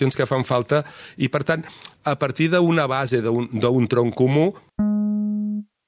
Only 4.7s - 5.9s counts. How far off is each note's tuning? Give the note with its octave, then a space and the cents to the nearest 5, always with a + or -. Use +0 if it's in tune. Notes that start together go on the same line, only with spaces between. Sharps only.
G#3 +15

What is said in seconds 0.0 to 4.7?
que fan falta, i per tant, a partir d'una base, d'un d'un tronc comú,